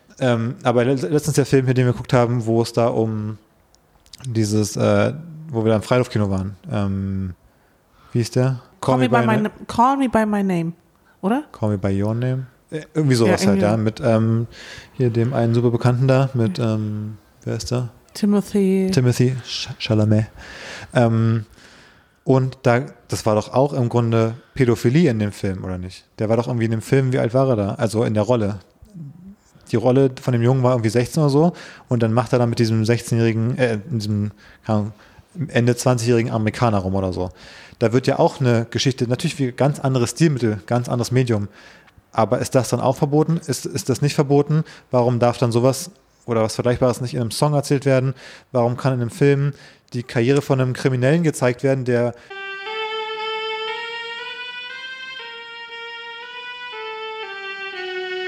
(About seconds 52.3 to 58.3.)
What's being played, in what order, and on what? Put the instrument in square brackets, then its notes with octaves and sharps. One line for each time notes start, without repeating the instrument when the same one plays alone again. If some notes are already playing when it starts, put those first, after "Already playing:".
Already playing: [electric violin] G4
A4
A4
A#4
B4
C5
A#4
A#4
B4
A4
G4
F#4